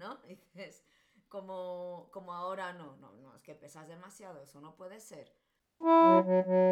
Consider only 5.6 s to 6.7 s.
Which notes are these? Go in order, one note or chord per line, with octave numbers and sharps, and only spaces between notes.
E4
F#3
F#3
F#3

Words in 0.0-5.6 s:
¿no? Dices, como, como ahora no, no, no, es que pesas demasiado, eso no puede ser.